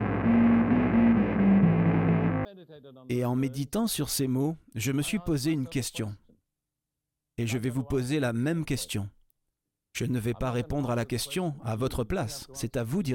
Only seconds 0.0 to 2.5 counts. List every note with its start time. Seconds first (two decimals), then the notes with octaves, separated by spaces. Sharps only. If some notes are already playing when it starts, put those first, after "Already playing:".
Already playing: A#1 G#2
0.25 A#3
0.70 A#1 G#2 B3
0.93 A#3
1.17 G#3
1.40 G3
1.62 G#1 G#2 E3
1.86 E3
2.08 E3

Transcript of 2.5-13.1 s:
Et en méditant sur ces mots, je me suis posé une question. Et je vais vous poser la même question. Je ne vais pas répondre à la question à votre place, c'est à vous d'y